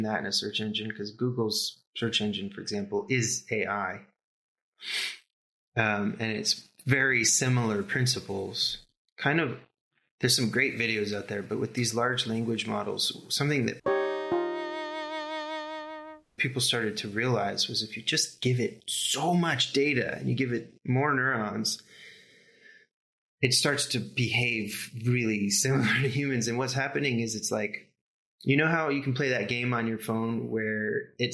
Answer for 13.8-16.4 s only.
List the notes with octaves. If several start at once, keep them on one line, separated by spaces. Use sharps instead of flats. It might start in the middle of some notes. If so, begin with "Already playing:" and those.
D#4 G4 C#5
F4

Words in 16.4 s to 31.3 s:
people started to realize was if you just give it so much data and you give it more neurons it starts to behave really similar to humans. And what's happening is it's like, you know how you can play that game on your phone where it